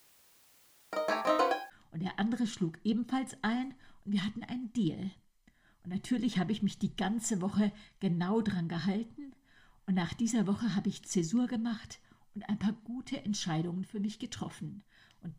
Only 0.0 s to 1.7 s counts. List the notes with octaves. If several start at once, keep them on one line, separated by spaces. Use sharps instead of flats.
A#4 D#5
A3 G4 G#5 A#5
C4 D#4 E5
C#4 F4 B4 C5 F#5
G5 G#5